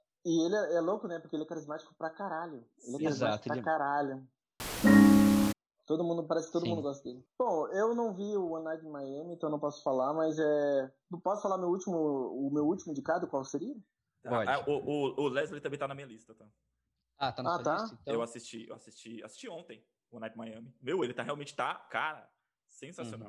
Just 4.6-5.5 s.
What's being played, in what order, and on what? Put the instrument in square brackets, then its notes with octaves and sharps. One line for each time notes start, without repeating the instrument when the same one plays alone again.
[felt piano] G#2 C#4 A#6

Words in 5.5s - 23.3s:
Todo mundo, parece que todo Sim. mundo gosta dele. Bom, eu não vi o One Night in Miami, então não posso falar, mas é. Posso falar meu último, o meu último indicado, qual seria? Ah, o, o, o, Leslie também tá na minha lista, tá? Ah, tá na ah, tá? lista? Então... Eu assisti, eu assisti, assisti ontem, o One Night in Miami. Meu, ele tá realmente tá, cara, sensacional.